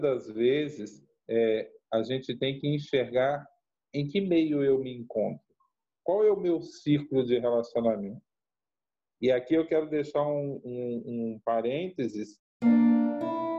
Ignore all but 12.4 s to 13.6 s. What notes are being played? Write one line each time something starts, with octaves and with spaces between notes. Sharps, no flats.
A#3 D4
E4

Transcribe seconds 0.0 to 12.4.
das vezes, é, a gente tem que enxergar em que meio eu me encontro. Qual é o meu círculo de relacionamento? E aqui eu quero deixar um, um, um parênteses: